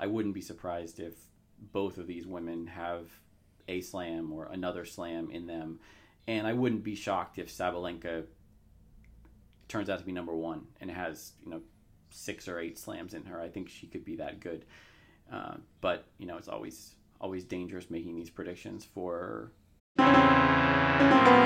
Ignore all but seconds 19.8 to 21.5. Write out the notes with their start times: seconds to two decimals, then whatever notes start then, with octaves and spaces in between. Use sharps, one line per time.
19.98 E2 C#3 E3 C4
20.07 C#4
20.14 C4
21.00 C#4
21.11 A2 F3 A#3 C4
21.25 B3